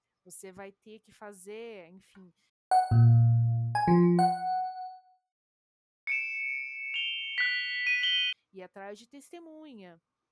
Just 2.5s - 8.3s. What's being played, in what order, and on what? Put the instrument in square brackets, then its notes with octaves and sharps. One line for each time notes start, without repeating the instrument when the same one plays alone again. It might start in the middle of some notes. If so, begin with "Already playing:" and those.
[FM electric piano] F#5
A#2
G#5
F3
F#5
[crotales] C#7 D7 E7
F7 G7
F#6 B6
D#7
F#7 G7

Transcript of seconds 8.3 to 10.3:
ir atrás de testemunha,